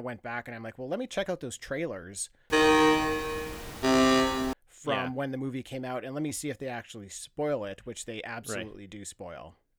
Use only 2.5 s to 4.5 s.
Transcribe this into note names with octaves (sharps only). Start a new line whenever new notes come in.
D#3
C3